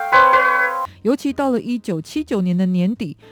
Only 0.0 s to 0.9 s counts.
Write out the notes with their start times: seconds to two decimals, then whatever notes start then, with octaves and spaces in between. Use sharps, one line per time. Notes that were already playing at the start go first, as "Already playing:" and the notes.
Already playing: A3 F5 G5
0.12 C4 B4 C#5
0.33 B4 C#5